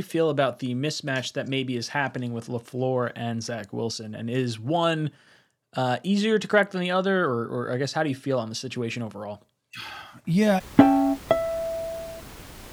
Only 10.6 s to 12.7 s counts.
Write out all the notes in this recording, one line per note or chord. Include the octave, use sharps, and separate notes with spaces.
C#4 E5 G5 A5
E5